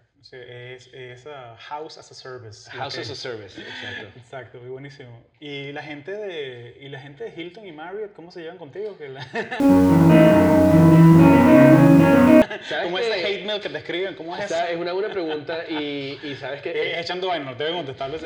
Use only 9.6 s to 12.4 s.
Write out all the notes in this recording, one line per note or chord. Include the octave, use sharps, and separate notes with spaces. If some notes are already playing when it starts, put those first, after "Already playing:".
Already playing: C#4
F#2
E3
A3 D#4
F#2
F#2
E3
E3
F#2
C#4
B3
D#4
C#3
E3 C#4
F#2
C#4
B3
D#4